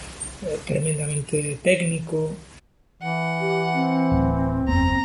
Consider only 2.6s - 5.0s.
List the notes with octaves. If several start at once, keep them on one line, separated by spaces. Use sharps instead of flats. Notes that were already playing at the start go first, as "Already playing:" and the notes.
E3 F#5
G4
C4
D1
F#1 E2 B3 A#5